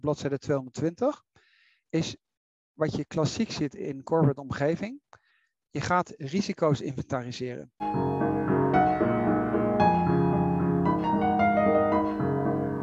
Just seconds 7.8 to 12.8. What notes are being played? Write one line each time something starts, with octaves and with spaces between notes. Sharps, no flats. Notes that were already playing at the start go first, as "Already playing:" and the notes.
Already playing: G#1 G#5
F#2 C#3 F#3
G#1
F#2 C#3 F#3
B1 F#5
A#2 G#3
B1
A#2 G#3
F2 G#5
C#3 F3
F2
C#3 F3
G#1 B5
A#5
G#2 D#3
F#5
G#1 F5
D#5
G#2 D#3
D#5
G#1 B5
F#2 C#3
G#1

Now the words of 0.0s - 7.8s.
bladzijde 220, is wat je klassiek zit in corporate omgeving. Je gaat risico's inventariseren.